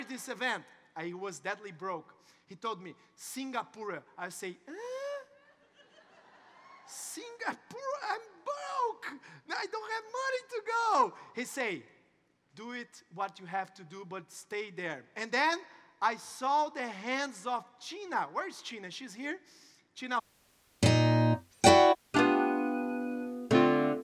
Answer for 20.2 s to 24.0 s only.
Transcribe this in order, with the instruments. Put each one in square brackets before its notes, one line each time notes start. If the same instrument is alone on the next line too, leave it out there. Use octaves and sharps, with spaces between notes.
[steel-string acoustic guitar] A#2 D#4
E4 F#4 D5 F#5 G5
[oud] B3 F4 G4 [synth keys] D4 F#6 D#7
[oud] D3 [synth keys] A3 C4 F4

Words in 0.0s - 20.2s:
is this event? I was deadly broke. He told me, Singapore. I say, eh? Singapore, I'm broke. I don't have money to go. He say, do it what you have to do, but stay there. And then I saw the hands of China. Where's China? She's here. China